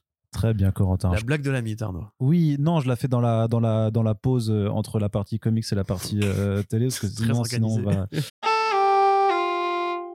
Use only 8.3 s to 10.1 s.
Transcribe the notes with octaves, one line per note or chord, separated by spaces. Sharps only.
A4
G4
F4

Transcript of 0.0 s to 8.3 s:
Très bien, Corentin. La blague de la mythe, Arnaud. Oui, non, je la fais dans la dans la dans la pause euh, entre la partie comics et la partie euh, télé parce que sinon, sinon on va